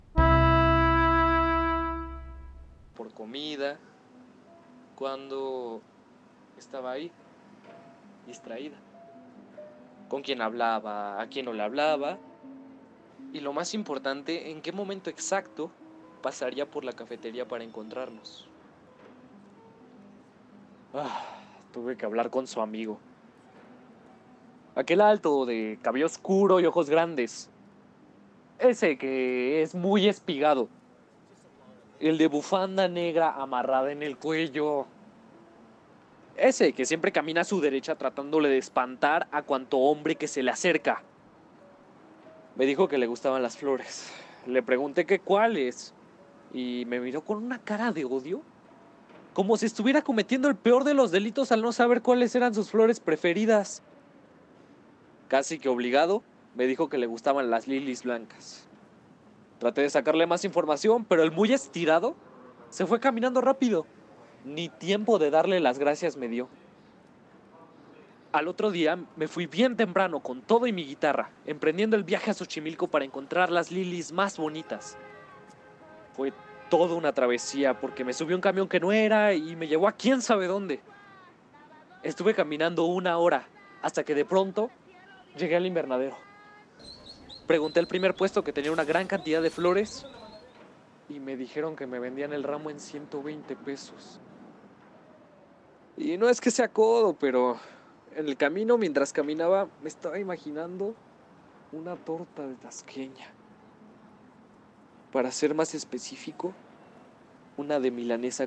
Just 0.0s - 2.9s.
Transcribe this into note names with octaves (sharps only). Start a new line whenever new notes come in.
C2 E4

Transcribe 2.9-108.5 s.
por comida, cuando estaba ahí, distraída, con quién hablaba, a quién no le hablaba, y lo más importante, en qué momento exacto pasaría por la cafetería para encontrarnos. Ah, tuve que hablar con su amigo. Aquel alto, de cabello oscuro y ojos grandes. Ese que es muy espigado. El de bufanda negra amarrada en el cuello. Ese que siempre camina a su derecha tratándole de espantar a cuanto hombre que se le acerca. Me dijo que le gustaban las flores. Le pregunté que cuáles. Y me miró con una cara de odio como si estuviera cometiendo el peor de los delitos al no saber cuáles eran sus flores preferidas. Casi que obligado, me dijo que le gustaban las lilies blancas. Traté de sacarle más información, pero el muy estirado se fue caminando rápido. Ni tiempo de darle las gracias me dio. Al otro día me fui bien temprano con todo y mi guitarra, emprendiendo el viaje a Xochimilco para encontrar las lilies más bonitas. Fue toda una travesía porque me subió un camión que no era y me llevó a quién sabe dónde. Estuve caminando una hora hasta que de pronto llegué al invernadero. Pregunté el primer puesto que tenía una gran cantidad de flores y me dijeron que me vendían el ramo en 120 pesos. Y no es que sea codo, pero en el camino mientras caminaba me estaba imaginando una torta de tasqueña. Para ser más específico, una de milanesa